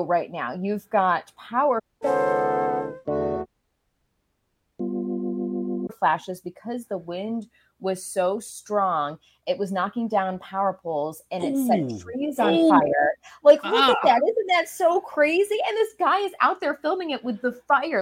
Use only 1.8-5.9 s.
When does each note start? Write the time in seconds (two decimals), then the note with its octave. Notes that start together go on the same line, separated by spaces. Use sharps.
2.04 C#2 D#3 B3 C#4 A4 C5
3.08 E2 D3 A3 F#4
4.79 G3 B3 F4